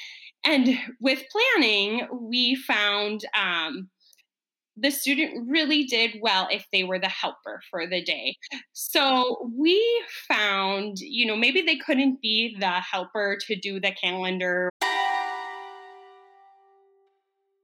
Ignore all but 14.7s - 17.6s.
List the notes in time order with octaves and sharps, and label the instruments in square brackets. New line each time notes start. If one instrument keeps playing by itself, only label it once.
[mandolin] G4 F#5 A#5 B5